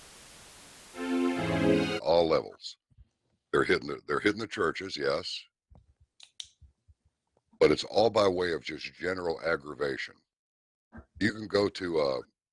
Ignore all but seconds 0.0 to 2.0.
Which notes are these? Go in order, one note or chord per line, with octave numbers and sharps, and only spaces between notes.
C4 F4 A4
E2 G#2 C#4 E4 G#4 C5
F#5 D#6 F6